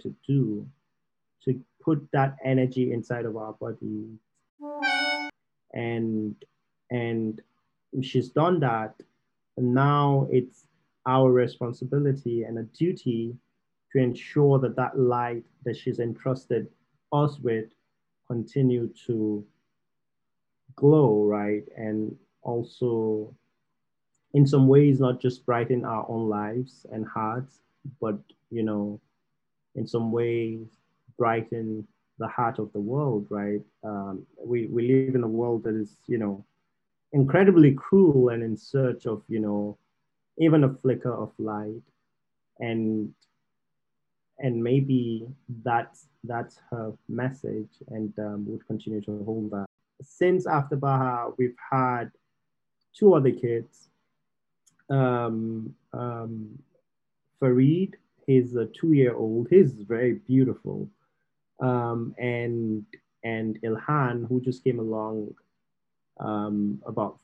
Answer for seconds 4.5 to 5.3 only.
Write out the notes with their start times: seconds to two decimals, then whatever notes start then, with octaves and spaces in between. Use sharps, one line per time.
4.60 D4
4.79 C#4 G5
4.89 F#5
4.99 D4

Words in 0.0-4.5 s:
to do, put that energy inside of our body.